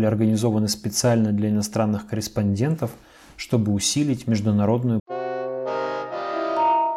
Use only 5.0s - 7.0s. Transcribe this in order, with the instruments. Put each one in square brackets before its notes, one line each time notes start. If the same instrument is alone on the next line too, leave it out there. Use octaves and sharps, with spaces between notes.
[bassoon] C3 [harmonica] F#4
[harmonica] A#4 D#5 G#5
G3 F4 D#5
[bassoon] E4
[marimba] A#5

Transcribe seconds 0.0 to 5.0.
организованы специально для иностранных корреспондентов, чтобы усилить международную